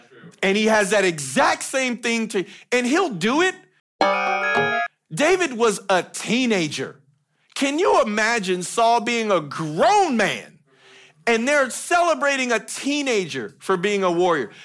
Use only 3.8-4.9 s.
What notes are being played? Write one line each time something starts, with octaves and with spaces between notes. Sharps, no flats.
G3 A#4 C5 D5 G#5 D#6 C#7
C5 F#5 G5 F6 D7 D#7
F#4
A4 F6 G#6 D#7
A2 D3 D#3 A#3 G#4
E5 F5